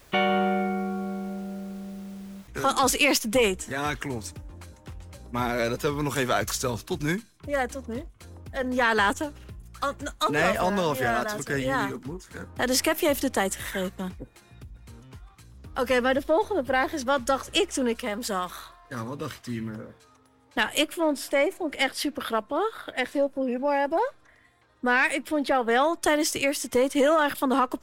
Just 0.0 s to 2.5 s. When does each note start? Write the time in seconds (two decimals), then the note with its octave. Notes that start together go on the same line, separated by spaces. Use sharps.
0.13 G3 F#4 A#4 D5 F#5